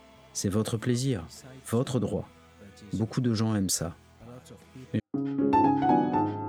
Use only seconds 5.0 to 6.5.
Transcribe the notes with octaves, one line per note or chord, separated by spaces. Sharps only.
C#3
G#3 C#4
A5
C#3 G#5
F#5
F#3 B3 D4 G#5
G#2 A5